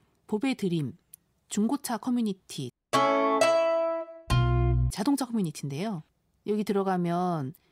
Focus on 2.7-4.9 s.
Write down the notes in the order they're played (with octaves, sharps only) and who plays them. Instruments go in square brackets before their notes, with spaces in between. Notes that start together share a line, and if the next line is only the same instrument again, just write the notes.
[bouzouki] A3 C#4 E4
E4 E5
[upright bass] B1 B2 [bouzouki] F4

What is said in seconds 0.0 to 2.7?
보배 드림 중고차 커뮤니티,